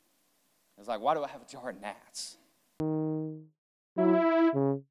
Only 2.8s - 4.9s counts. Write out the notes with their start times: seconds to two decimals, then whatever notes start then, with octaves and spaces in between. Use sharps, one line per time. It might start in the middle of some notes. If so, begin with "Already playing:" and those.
Already playing: D#3
3.97 F#3 E4
4.54 C#3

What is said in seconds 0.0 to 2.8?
It's like, why do I have a jar of gnats?